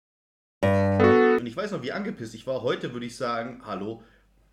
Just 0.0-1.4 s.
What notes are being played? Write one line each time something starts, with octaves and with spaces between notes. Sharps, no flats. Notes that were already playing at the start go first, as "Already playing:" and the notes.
G2
B3 F#4 A4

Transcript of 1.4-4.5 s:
Und ich weiß noch, wie angepisst ich war. Heute würde ich sagen, hallo,